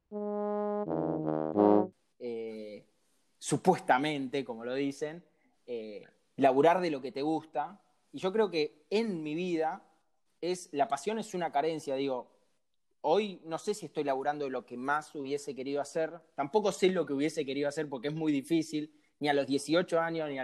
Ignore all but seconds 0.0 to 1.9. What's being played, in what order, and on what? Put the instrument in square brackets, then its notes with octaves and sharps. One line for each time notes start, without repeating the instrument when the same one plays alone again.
[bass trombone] G#3
[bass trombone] E2 [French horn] D#3
[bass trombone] D#2
[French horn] G#2 [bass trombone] F#3